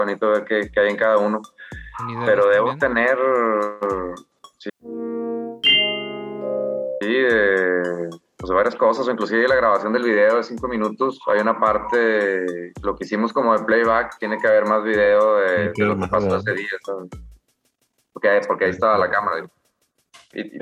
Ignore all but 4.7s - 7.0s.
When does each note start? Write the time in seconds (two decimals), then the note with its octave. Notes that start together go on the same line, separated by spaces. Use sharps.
4.83 C2 A#3
5.64 C#2 C3 G#3 C7 F7 G7
6.41 C5 D5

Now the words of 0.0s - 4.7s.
necesito ver qué, qué hay en cada uno. Pero debo también. tener, sí,